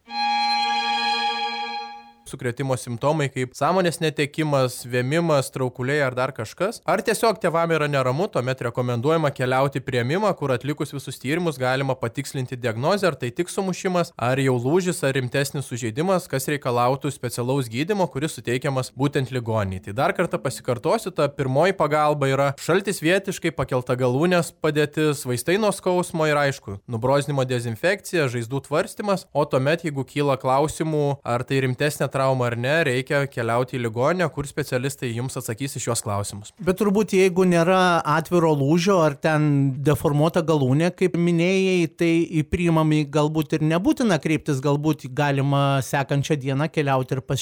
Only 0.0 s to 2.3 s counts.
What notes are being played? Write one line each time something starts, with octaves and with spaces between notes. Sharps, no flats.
A#3 G#5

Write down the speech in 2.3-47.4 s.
sukretimo simptomai kaip sąmonės netekimas, vėmimas, traukuliai ar dar kažkas, ar tiesiog tėvam yra neramu, tuomet rekomenduojama keliauti prieimimą, kur atlikus visus tyrimus galima patikslinti diagnozę, ar tai tik sumušimas sumušimas, ar jau lūžis, ar rimtesnis sužeidimas, kas reikalautų specialaus gydimo, kuris suteikiamas būtent ligoniai. Tai dar kartą pasikartosiu, ta pirmoji pagalba yra šaltis vietiškai, pakelta galūnės padėtis, vaistai nuo skausmo ir aišku, nubrozinimo dezinfekcija, žaizdų tvarstymas, o tuomet, jeigu kyla klausimų, ar tai rimtesnė trauma ar ne, reikia keliauti į ligonę, kur specialistai jums atsakys į šios klausimus. Bet turbūt jeigu nėra atviro lūžio ar ten deformuota galūnė, kaip minėjai, tai priimami galbūt ir nebūtina kreiptis, galbūt galima sekančią dieną keliauti ir pas